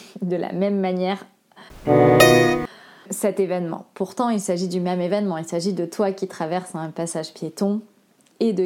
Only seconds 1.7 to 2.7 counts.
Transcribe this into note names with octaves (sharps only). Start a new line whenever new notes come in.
B2 D3 D#3 B3
F4 D#5